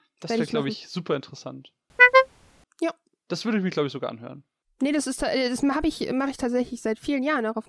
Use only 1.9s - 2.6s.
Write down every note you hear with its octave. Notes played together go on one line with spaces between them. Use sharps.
B4
C5